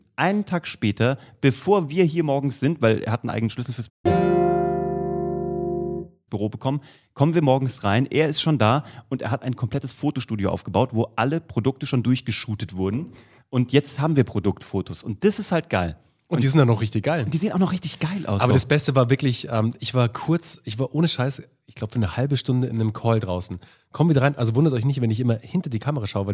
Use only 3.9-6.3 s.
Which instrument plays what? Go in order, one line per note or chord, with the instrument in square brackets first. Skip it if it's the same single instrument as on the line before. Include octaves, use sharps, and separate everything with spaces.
[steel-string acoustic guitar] D2 F3 G3 F4